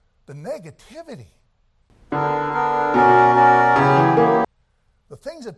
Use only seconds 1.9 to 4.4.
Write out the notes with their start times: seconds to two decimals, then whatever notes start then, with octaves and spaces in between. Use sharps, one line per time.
2.12 D3 B3 D4 A#4
2.53 B3 D4 A#4
2.94 B2 C#4 F#4 A#4 D5
3.35 C#4 F#4 A#4 D5
3.76 C#3 F#3 B3 E4 G4
3.97 E3
4.17 F#3 A#3 B3 E4 G4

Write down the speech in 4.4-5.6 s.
the things that